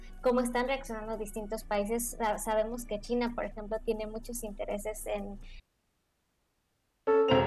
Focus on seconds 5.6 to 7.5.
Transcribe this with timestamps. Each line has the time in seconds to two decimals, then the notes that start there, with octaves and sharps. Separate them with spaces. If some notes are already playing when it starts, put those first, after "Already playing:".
7.07 C#4 A4
7.28 E1 C4 A#5 F7